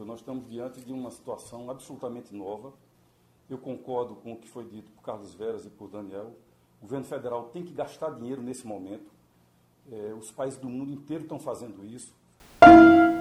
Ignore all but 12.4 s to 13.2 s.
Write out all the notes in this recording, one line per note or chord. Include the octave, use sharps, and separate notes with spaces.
E4 F5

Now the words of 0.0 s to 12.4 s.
Nós estamos diante de uma situação absolutamente nova. Eu concordo com o que foi dito por Carlos Veras e por Daniel. O governo federal tem que gastar dinheiro nesse momento. É, os países do mundo inteiro estão fazendo isso.